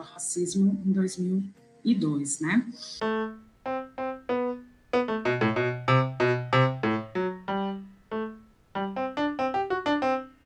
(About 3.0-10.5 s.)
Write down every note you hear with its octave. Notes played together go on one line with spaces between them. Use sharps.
A3
C4
C4
B3
B3
A3
B2
A2
B2
C3
B2
C3
A2
F#3
G3
A3
G3
C4
D4
C4
G4
F#4
D4
C4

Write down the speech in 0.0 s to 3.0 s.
ao racismo em 2002, né?